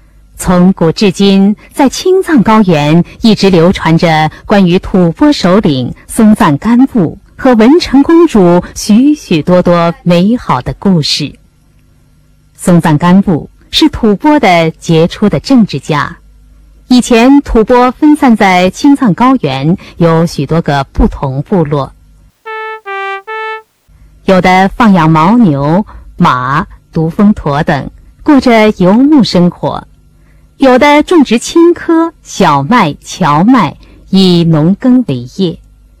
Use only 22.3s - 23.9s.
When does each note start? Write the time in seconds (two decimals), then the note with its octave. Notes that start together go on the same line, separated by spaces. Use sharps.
22.46 A4
22.87 G4
23.28 A4